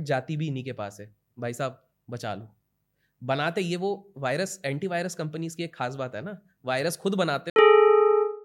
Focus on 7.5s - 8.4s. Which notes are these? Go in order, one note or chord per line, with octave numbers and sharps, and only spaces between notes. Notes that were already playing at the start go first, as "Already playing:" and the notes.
G#4 A4